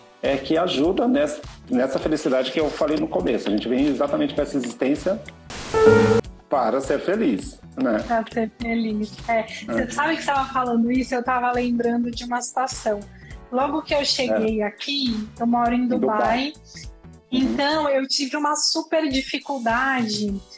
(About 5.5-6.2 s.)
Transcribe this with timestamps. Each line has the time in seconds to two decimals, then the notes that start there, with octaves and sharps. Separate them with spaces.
5.74 A4
5.86 A2 A#4